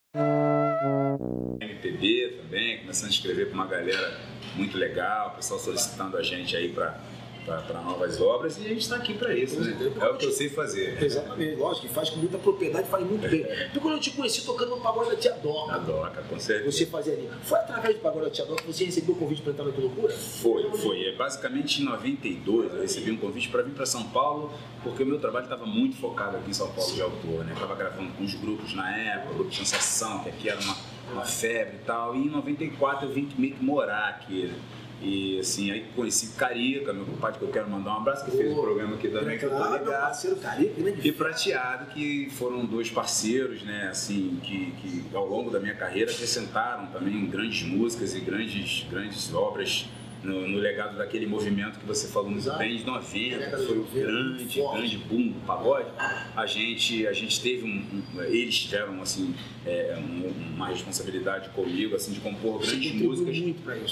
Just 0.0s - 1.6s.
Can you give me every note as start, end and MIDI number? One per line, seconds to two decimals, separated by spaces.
0.15 0.74 50
0.15 1.09 76
0.82 1.14 49
1.19 1.55 35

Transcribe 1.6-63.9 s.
MPB também, começando a escrever para uma galera muito legal, o pessoal solicitando a gente aí para novas obras e a gente está aqui para isso, né? É o que eu sei fazer. Exatamente, lógico, que faz com muita propriedade, faz muito bem. Porque quando eu te conheci tocando no Pagode da Tia Doca, A doca, com certeza. você fazia ali. Foi através do Pagode da Tia Doca que você recebeu o convite para entrar no Que Loucura? Foi, foi. É, basicamente em 92 eu recebi um convite para vir para São Paulo, porque o meu trabalho estava muito focado aqui em São Paulo de autor, né? Estava gravando com os grupos na época, o grupo Sensação, que aqui era uma, uma febre e tal. E em 94 eu vim meio que morar aqui, né? E assim, aí conheci Carica, meu compadre que eu quero mandar um abraço, que fez o programa aqui eu tô Claro, meu parceiro Carica, grande E Prateado, que foram dois parceiros, né, assim, que, que ao longo da minha carreira acrescentaram também grandes músicas e grandes, grandes obras no, no, legado daquele movimento que você falou bem, de 90, foi o grande, grande boom do pagode. A gente, a gente teve um, um eles tiveram assim é, um, uma responsabilidade comigo assim de compor grandes músicas